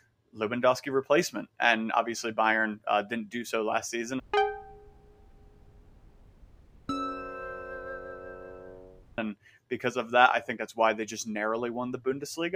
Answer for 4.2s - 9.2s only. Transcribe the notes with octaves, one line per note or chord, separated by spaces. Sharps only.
G#4 G5
F#2 C#4 C5 E6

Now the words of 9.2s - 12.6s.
And because of that, I think that's why they just narrowly won the Bundesliga.